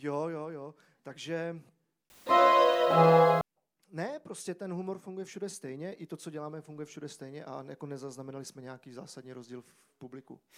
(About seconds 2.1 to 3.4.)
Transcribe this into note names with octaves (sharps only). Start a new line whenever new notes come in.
F4 B4 C#5 D#5 E5 C6
E3 G#4 C5 E5 G#5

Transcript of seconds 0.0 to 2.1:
Jo, jo, jo. Takže